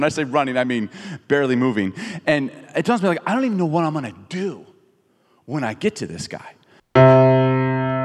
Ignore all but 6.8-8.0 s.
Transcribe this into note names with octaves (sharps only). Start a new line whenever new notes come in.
C3